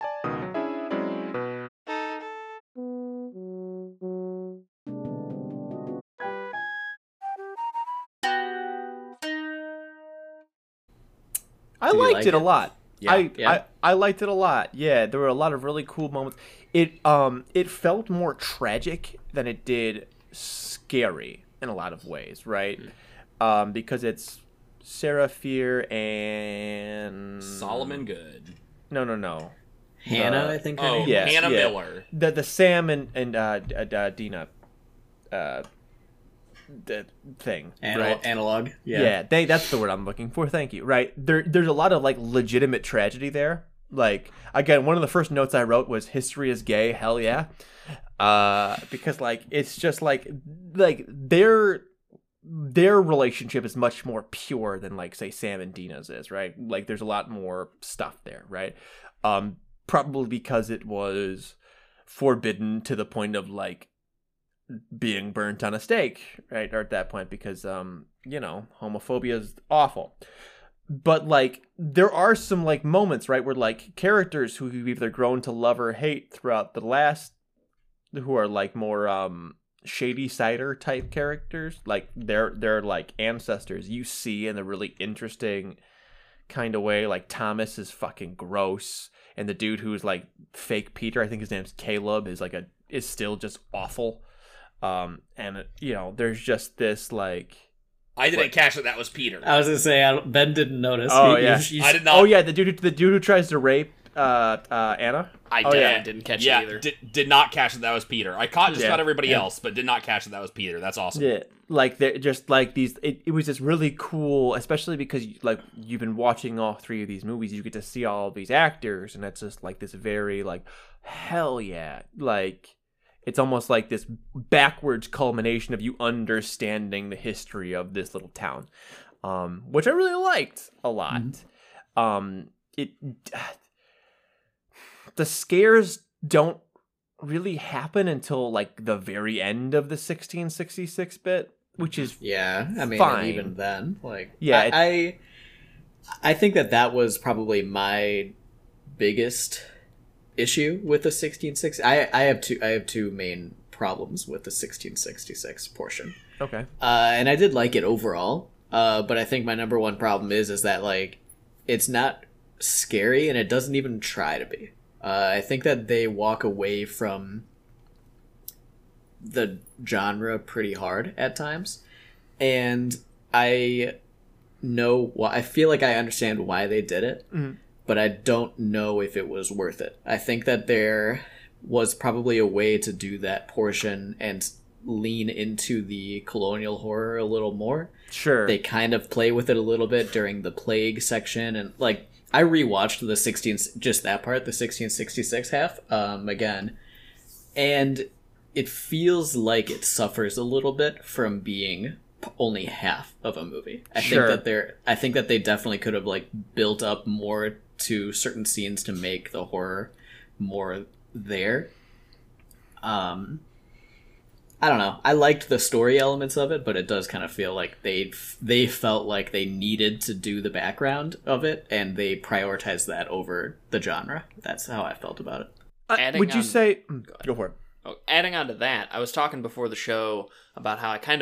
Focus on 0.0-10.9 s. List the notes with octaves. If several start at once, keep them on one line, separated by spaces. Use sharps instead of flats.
D5 G#5 A5
C#2 B2 D#3 D#6
F#3
C#4 D4 E4 G#4 E5
F#3 G#3 C4 C#4 E4 D5
B2 B4
D#4 A4
A4
B3
F#3
F#3
C3 G#3 A#3 D4
B2 D3 E3 G3 B3
D3 G3 C4 D4
D4
F4 F#4 D#5
B3 C#4 F4 F#4 G#4
G3 B4 G5 G#6
G#5 G#6
G5
G4
A#5
A#5
B5
B3 F#4 G4
D#4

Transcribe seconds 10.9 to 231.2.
I you liked like it, a lot. Yeah, I, yeah. I I liked it a lot. Yeah, there were a lot of really cool moments. It um it felt more tragic than it did scary in a lot of ways, right? Hmm. Um because it's Sarah Fier and Solomon Goode. No, no, no. Hannah, Uh, I think. Her Oh, name? Yes, Hannah yeah. Miller. The the Sam and and uh, d- uh Deena uh the thing, Anal- right? Analog. Yeah. Yeah. they that's the word I'm looking for. Thank you. Right. There there's a lot of like legitimate tragedy there. Like again, one of the first notes I wrote was history is gay, hell yeah. Uh because like it's just like like their their relationship is much more pure than like say Sam and Deena's is, right? Like there's a lot more stuff there, right? Um probably because it was forbidden to the point of like being burnt on a stake, right? Or at that point, because um, you know, homophobia is awful. But like, there are some like moments, right, where like characters who you've either grown to love or hate throughout the last, who are like more um Shadysider type characters, like they're they're like ancestors you see in a really interesting kind of way. Like Thomas is fucking gross, and the dude who's like fake Peter, I think his name's Caleb, is like a is still just awful um and you know there's just this like I didn't What? catch that that was Peter. I was gonna say I don't- Ben didn't notice. Oh, You- yeah. you- you- I did not. oh yeah the dude the dude who tries to rape uh uh anna I oh, did. yeah. Didn't catch yeah, it either. Did, did not catch that that was Peter. I caught just Yeah, about everybody yeah. else, but did not catch that that was Peter. That's awesome. yeah like they're just like these it, it was just really cool especially because like you've been watching all three of these movies you get to see all these actors and it's just like this very like hell yeah like it's almost like this backwards culmination of you understanding the history of this little town um which i really liked a lot um it the scares don't really happen until like the very end of the 1666 bit which is Yeah, I mean, Fine. even then, like, Yeah, I, I, I think that that was probably my biggest issue with the 1660. I, I have two, I have two main problems with the 1666 portion, okay uh, and I did like it overall. Uh, but I think my number one problem is is that like it's not scary and it doesn't even try to be. Uh, I think that they walk away from the genre pretty hard at times, and I know why. I feel like I understand why they did it, Mhm. but I don't know if it was worth it. I think that there was probably a way to do that portion and lean into the colonial horror a little more Sure. they kind of play with it a little bit during the plague section and like i rewatched the 16 just that part the 1666 half um again and it feels like it suffers a little bit from being only half of a movie i Sure. think that they're i think that they definitely could have like built up more to certain scenes to make the horror more there um I don't know. I liked the story elements of it, but it does kind of feel like they they felt like they needed to do the background of it, and they prioritized that over the genre. That's how I felt about it. Uh, adding would you say? mm, Go for it. Oh, adding on to that, I was talking before the show about how I kind